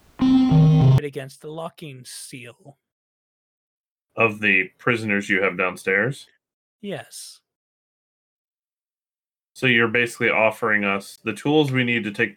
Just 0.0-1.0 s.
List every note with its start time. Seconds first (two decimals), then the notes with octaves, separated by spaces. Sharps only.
0.22 C4
0.51 D#3
0.81 C3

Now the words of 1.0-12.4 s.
it against the locking seal. Of the prisoners you have downstairs. Yes. So you're basically offering us the tools we need to take